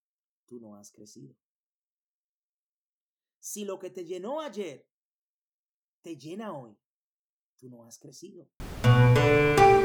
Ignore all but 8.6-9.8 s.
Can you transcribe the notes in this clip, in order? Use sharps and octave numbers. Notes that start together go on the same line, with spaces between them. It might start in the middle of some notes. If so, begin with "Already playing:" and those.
B2
D3
G4